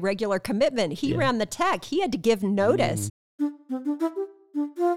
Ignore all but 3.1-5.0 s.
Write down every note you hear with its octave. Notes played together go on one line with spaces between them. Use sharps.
D4
C4
D4
E4
G4
D4
F4